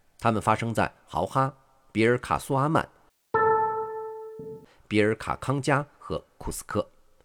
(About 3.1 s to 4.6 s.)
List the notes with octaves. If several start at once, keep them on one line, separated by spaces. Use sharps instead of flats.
A4